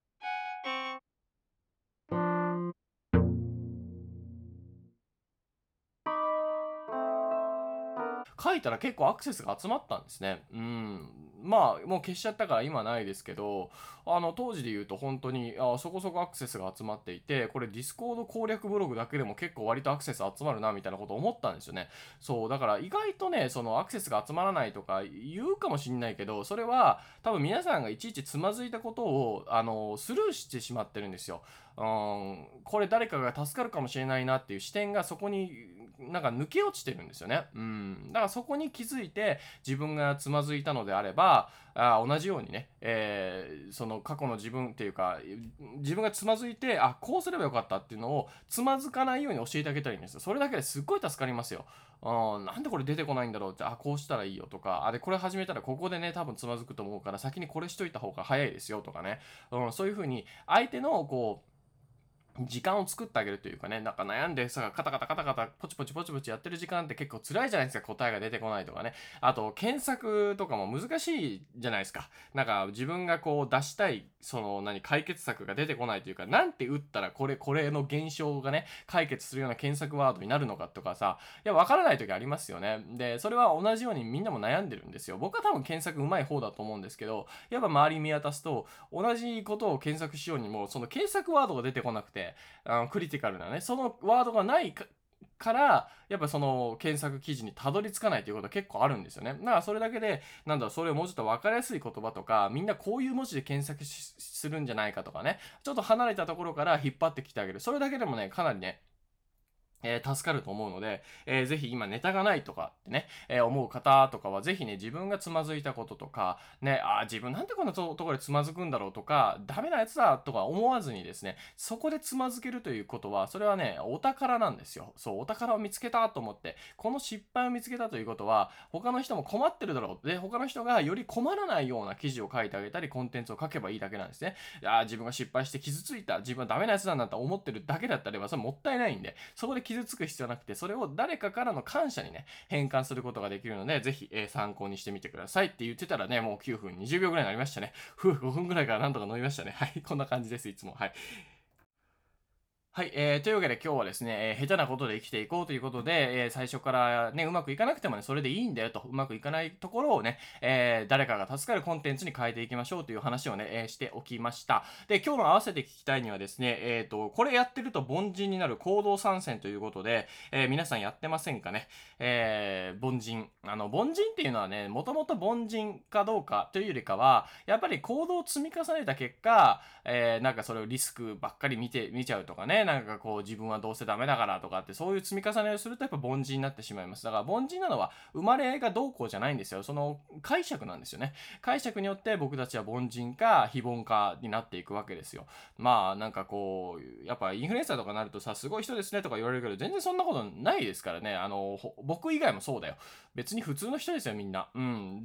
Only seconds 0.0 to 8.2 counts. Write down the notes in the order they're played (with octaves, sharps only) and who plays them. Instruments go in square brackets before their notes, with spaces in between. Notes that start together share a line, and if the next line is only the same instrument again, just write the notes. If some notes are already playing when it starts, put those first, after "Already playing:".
[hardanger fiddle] F#5 G#5
C4 C#6
[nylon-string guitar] F3 [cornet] D4
[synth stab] F2 A#2
[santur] D#4 B5 C#6 D6
A3 C4
E5
B3 D4 A#4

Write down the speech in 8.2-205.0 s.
書いたら結構アクセスが集まったんですね。うん。まあ、もう消しちゃったから今ないですけど、あの、当時で言うと本当に、あそこそこアクセスが集まっていて、これディスコード攻略ブログだけでも結構割とアクセス集まるな、みたいなこと思ったんですよね。そう、だから意外とね、そのアクセスが集まらないとか言うかもしんないけど、それは多分皆さんがいちいちつまずいたことを、あの、スルーしてしまってるんですよ。うん、これ誰かが助かるかもしれないなっていう視点がそこになんか抜け落ちてるんですよね。うん。だからそこに気づいて自分がつまずいたのであれば、あ同じようにね、えー、その過去の自分っていうか、自分がつまずいて、あ、こうすればよかったっていうのをつまずかないように教えてあげたらいいんですよ。それだけですっごい助かりますよ。うん、なんでこれ出てこないんだろうって、あ、こうしたらいいよとか、あ、で、これ始めたらここでね、多分つまずくと思うから先にこれしといた方が早いですよとかね。うん、そういうふうに相手のこう、時間を作ってあげるというかね、なんか悩んでさ、カタカタカタカタ、ポチポチポチポチやってる時間って結構辛いじゃないですか、答えが出てこないとかね。あと、検索とかも難しいじゃないですか。なんか、自分がこう出したい、その、何、解決策が出てこないというか、なんて打ったらこれ、これの現象がね、解決するような検索ワードになるのかとかさ、いや、わからない時ありますよね。で、それは同じようにみんなも悩んでるんですよ。僕は多分検索上手い方だと思うんですけど、やっぱ周り見渡すと、同じことを検索しようにも、その検索ワードが出てこなくて、あの、クリティカルなね、そのワードがないか、から、やっぱその検索記事にたどり着かないということは結構あるんですよね。だからそれだけで、なんだろ、それをもうちょっと分かりやすい言葉とか、みんなこういう文字で検索するんじゃないかとかね、ちょっと離れたところから引っ張ってきてあげる。それだけでもね、かなりね、えー、助かると思うので、えー、ぜひ今ネタがないとかってね、えー、思う方とかはぜひね、自分がつまずいたこととか、ね、あ自分なんでこんなところでつまずくんだろうとか、ダメなやつだとか思わずにですね、そこでつまずけるということは、それはね、お宝なんですよ。そう、お宝を見つけたと思って、この失敗を見つけたということは、他の人も困ってるだろう。で、他の人がより困らないような記事を書いてあげたり、コンテンツを書けばいいだけなんですね。あ自分が失敗して傷ついた、自分はダメなやつなんだと思ってるだけだったらば、それもったいないんで、そこで傷つく必要なくて、それを誰かからの感謝にね、変換することができるので、ぜひ、えー、参考にしてみてくださいって言ってたらね、もう9分20秒ぐらいになりましたね。ふう、5分ぐらいからなんとか飲みましたね。はい、こんな感じです、いつも。はい。はい、えー、というわけで今日はですね、えー、下手なことで生きていこうということで、えー、最初からね、うまくいかなくてもね、それでいいんだよと、うまくいかないところをね、えー、誰かが助かるコンテンツに変えていきましょうという話をね、えー、しておきました。で、今日の合わせて聞きたいにはですね、えっ、ー、と、これやってると凡人になる行動参戦ということで、えー、皆さんやってませんかね？えー、凡人。あの、凡人っていうのはね、もともと凡人かどうかというよりかは、やっぱり行動を積み重ねた結果、えー、なんかそれをリスクばっかり見て、見ちゃうとかね、ね、なんかこう自分はどうせダメだからとかって、そういう積み重ねをするとやっぱ凡人になってしまいます。だから凡人なのは生まれがどうこうじゃないんですよ。その解釈なんですよね。解釈によって僕たちは凡人か非凡かになっていくわけですよ。まあなんかこう、やっぱインフルエンサーとかなるとさ、すごい人ですねとか言われるけど、全然そんなことないですからね。あの、僕以外もそうだよ。別に普通の人ですよ、みんな。うん。